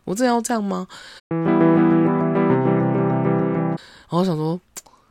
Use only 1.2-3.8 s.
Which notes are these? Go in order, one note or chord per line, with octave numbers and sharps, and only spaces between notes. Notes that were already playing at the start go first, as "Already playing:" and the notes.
E3
G3 B3 E4
E3
G3 B3 E4
E3
G3 B3 E4
E3
G3 B3 E4
C3
E3 G3
C3
E3 G3
C3
E3 G3
C3
E3 G3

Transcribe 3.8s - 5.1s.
然后我想说，